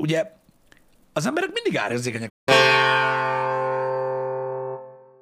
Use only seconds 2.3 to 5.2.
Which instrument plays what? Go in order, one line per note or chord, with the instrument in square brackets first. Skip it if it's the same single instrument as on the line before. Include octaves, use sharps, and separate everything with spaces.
[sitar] C3 A3